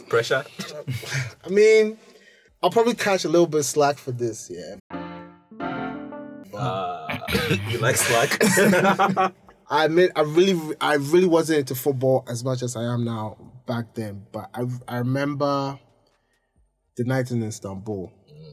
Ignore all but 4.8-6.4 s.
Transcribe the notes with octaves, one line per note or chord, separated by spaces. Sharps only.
F2 F3 D4
A3
D2 C3 F3 C4 D4 F4
A3
D4
D4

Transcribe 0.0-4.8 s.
Pressure. I mean, I'll probably catch a little bit of slack for this, yeah.